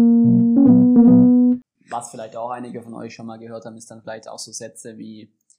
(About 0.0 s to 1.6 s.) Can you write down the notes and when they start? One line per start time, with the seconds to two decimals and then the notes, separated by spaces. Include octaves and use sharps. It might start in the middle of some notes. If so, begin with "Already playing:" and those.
Already playing: A#3
0.24 B2 F#3
0.57 C#4
0.65 A#2 F#3 B3
0.96 A#3
1.07 A#2 F#3 B3